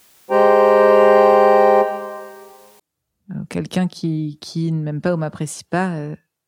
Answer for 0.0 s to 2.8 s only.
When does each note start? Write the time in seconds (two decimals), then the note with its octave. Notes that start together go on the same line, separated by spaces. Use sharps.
0.31 G#3 G4 C5 G5 A#5